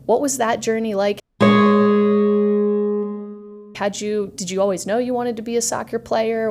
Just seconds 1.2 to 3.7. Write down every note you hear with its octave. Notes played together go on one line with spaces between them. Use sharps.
G#3 C#5